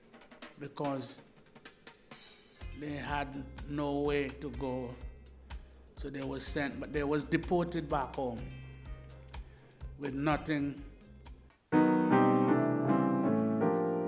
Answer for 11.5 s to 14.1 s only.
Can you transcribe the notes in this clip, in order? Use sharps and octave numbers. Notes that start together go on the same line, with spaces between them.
D#3 F#3 B3 D#4
B2 G3 C4 D#4 G4
C3 E3 A3 D4
C#3 E3 G3 C4
A2 E3 A3 C#4
F3 A#3 D4 G4 A#4